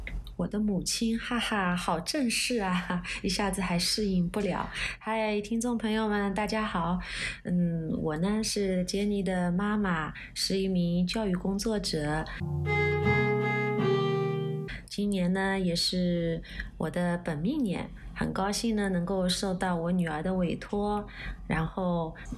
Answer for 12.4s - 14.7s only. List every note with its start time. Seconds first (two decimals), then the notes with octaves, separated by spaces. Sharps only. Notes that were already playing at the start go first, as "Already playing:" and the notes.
Already playing: F2 D3 F3
12.66 G#4
13.03 C3 G3 A#3 G#4
13.41 G#4
13.78 C3 D#3 G3 A#3 G4